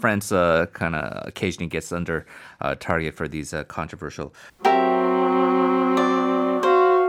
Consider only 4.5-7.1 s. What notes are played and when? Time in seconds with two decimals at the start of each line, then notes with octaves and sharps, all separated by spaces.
4.65 F#3 C4 G4 A#4 E5
5.97 D5
6.63 F#4 C5 F5